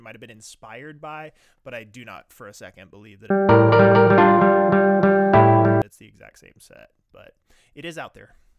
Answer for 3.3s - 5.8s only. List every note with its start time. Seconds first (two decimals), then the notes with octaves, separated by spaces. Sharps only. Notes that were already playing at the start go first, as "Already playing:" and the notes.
Already playing: G3
3.49 A2 A#4 D5
3.72 A#4 D5
3.79 G3
3.95 A#4 D5
4.10 G3
4.18 D4 F4
4.41 G3
4.72 G3
5.03 G3
5.33 A2 E4 G4
5.65 G3